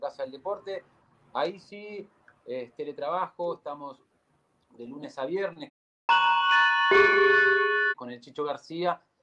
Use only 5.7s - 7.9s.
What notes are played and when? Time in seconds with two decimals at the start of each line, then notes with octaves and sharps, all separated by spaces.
6.09 A#5 C#6 F#6 F#7
6.50 A6 D#7 F#7
6.91 G4 G#4 F#6 A6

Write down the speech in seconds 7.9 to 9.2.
con el Chicho García,